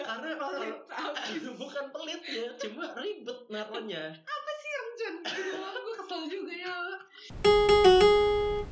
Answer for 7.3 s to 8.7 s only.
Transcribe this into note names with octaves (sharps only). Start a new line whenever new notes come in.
G#4
G#4
F#4
G#4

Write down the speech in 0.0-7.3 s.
Karena Pelit abis. bukan pelit ya, cuma ribet naruhnya. Siang Jun. Aduh, gue kesel juga ya.